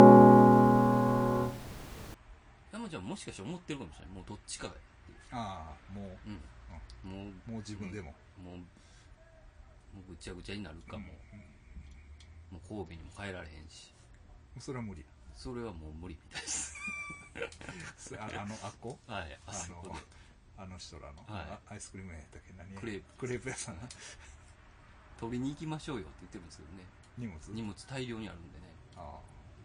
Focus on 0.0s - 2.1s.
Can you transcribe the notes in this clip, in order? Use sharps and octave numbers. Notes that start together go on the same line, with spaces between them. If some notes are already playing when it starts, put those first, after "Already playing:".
Already playing: B2 G#3 C#4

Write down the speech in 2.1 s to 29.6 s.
山ちゃんもしかして思ってるかもしれない。もうどっちかやっていう。ああもう。うん。もうもう自分でも。もうもうぐちゃぐちゃになるかも、うん。うん。もう神戸にも帰られへんし。それは無理それはもう無理みたいです。やああのあっこ？はいあそこで。あの人らの、はい。あアイスクリーム屋やったっけ？何クレープ。クレープ屋さんな。取りに行きましょうよって言ってるんですけどね。荷物？荷物大量にあるんでね。あ